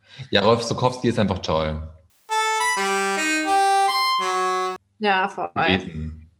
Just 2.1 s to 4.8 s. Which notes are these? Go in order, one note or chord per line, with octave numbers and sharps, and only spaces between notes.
A4
B5
G3
D#4
G4
C6
F#3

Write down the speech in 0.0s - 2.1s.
Ja, Rolf Sokowski ist einfach toll.